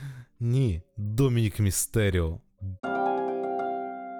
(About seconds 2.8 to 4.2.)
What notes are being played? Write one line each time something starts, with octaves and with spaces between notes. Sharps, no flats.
C3 G3 F5
G5
G#5
G#5
G5
F5
F5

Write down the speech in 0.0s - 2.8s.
Ні, Домінік Містеріо.